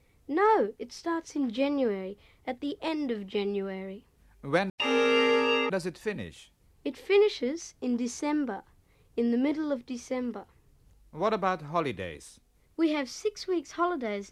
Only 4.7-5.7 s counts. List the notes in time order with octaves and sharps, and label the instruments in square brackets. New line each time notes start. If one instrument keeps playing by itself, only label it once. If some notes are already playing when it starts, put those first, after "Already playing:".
[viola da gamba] C4 A#4 [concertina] G#4 D5 A5 [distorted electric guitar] A#5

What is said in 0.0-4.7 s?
No, it starts in January, at the end of January. When